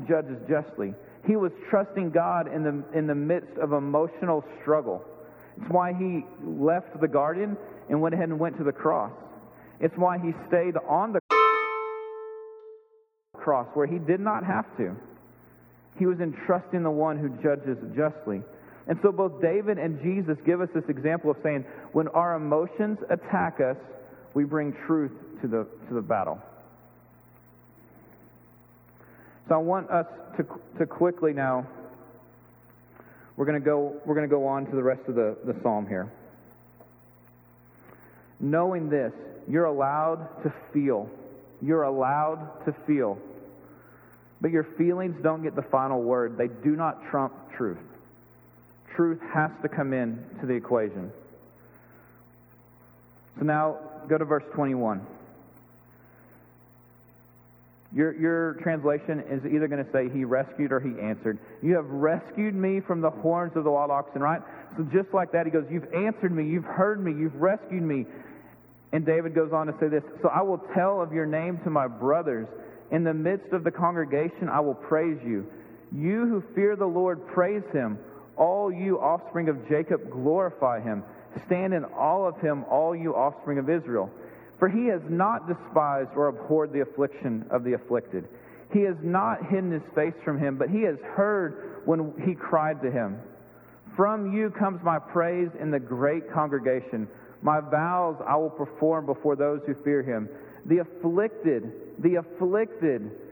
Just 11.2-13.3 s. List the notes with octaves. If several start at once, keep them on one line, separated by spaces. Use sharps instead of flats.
A4 C6 D#6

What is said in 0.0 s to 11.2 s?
judges justly. He was trusting God in the, in the midst of emotional struggle. It's why he left the garden and went ahead and went to the cross. It's why he stayed on the